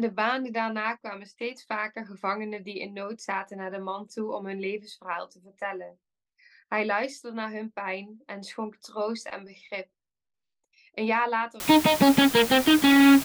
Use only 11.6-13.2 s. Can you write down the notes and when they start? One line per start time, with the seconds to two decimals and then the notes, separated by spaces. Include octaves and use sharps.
11.70 D#4
11.86 D#4
12.02 C#4
12.18 C#4
12.35 A#3
12.51 C4
12.67 D#4
12.84 C#4